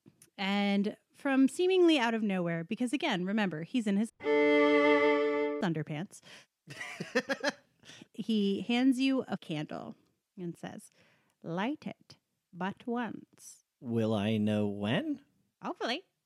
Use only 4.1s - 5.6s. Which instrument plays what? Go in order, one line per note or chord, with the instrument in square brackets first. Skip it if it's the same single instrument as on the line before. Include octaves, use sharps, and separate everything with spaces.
[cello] D4 [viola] A4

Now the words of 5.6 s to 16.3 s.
underpants, he hands you a candle and says, Light it, but once. Will I know when? Hopefully.